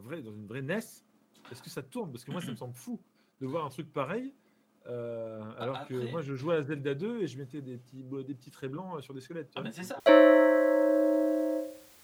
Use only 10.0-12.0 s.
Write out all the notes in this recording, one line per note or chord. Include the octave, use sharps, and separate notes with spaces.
D#4 C5 C#5 E5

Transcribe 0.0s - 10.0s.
vrai, dans une vraie NES, est-ce que ça tourne? Parce que moi, ça me semble fou de voir un truc pareil. euh, alors Après- que moi, je jouais à Zelda 2 et je mettais des petits, des petits traits blancs euh, sur des squelettes. Ah, mais c'est ça.